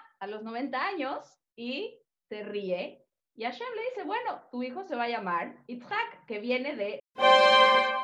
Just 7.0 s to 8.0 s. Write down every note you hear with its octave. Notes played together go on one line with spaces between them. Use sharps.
C5 D5 G5 C6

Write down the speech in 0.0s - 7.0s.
a los 90 años y se ríe. Y Hashem le dice, bueno, tu hijo se va a llamar Itzhak, que viene de